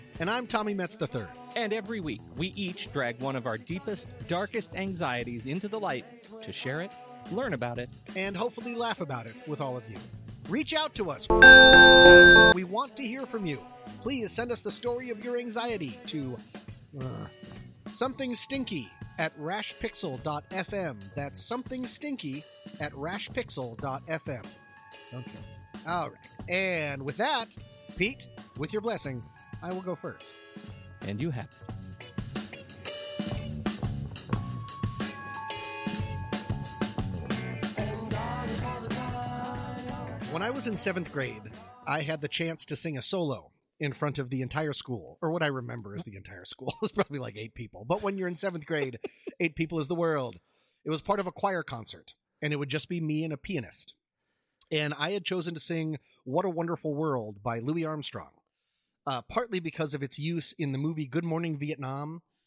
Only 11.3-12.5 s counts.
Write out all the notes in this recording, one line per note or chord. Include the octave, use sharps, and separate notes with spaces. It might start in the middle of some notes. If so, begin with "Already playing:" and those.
Already playing: F3 A3
C4 G6
F3 G6
F3
A3